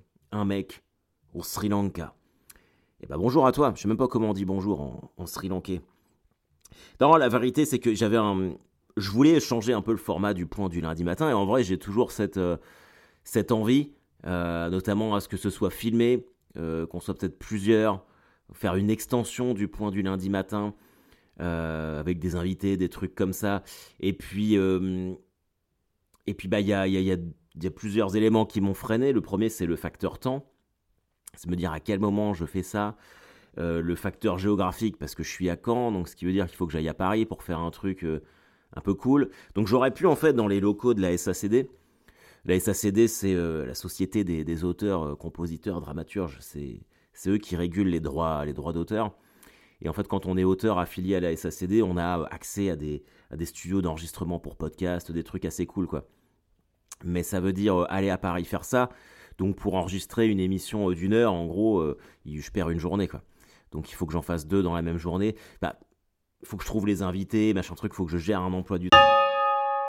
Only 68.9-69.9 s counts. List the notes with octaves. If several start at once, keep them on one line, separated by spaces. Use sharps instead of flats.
C#5 G#5 D#6 A6 F7